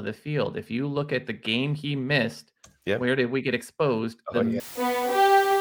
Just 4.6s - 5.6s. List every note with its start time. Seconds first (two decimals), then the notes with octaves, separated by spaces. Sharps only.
4.78 B3
5.13 G4